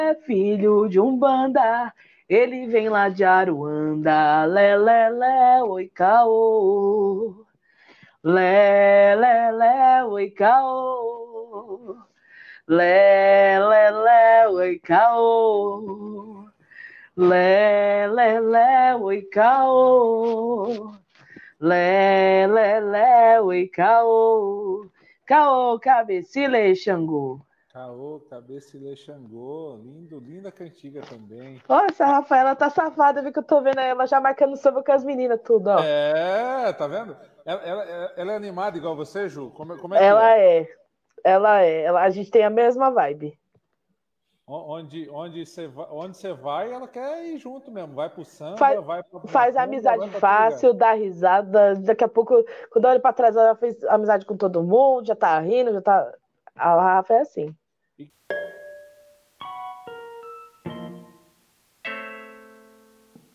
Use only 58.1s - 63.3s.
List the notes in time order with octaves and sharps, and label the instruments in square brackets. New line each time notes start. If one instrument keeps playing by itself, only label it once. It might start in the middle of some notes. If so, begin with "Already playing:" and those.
[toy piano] D5
[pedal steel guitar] F#5 B5 C#6
A#4
E6
F3 A#3 E4 D#5 C6
[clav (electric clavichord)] A3 C4 C5 C#5 E5